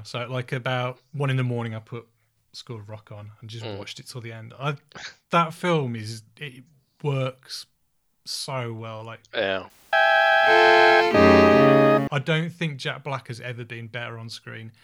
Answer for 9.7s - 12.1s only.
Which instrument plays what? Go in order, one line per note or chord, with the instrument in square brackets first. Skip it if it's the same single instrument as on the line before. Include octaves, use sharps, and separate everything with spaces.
[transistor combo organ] E5 G5 G#5
[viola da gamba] F4 A4
[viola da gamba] F#2 A3 G4 [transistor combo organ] D#4 G#4 D#5
[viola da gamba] C#3